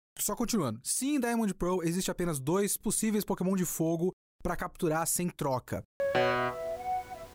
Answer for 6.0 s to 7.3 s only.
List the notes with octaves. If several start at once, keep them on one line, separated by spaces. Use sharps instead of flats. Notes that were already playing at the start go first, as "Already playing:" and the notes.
Already playing: C#5
B2
E5
F#5
E5